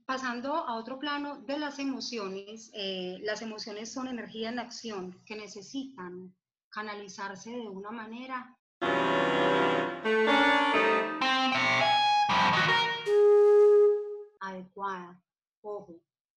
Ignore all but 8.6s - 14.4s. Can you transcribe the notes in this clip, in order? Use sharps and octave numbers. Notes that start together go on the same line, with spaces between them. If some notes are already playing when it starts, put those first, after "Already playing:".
G2 C3 E3 F#3 C#4 F4
A3
C#4 D4 A#4
F3 G3 A3 D#4
C4
E5 G5
G#5
F3 G3
D#3 F#4
A#4
G#4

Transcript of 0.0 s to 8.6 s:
pasando a otro plano de las emociones, eh, las emociones son energía en acción que necesitan canalizarse de una manera